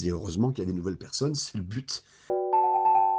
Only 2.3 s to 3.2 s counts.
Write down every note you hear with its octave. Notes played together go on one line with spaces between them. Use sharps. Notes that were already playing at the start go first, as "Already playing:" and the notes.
Already playing: F#4 B4 D5 G5
A5
F#5
G5
A5
G5